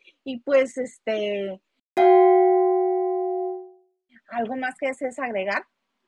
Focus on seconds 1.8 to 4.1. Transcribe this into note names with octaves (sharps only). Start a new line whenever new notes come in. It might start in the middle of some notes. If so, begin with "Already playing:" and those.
F#4 F5 G5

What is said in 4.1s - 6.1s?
¿algo más que desees agregar?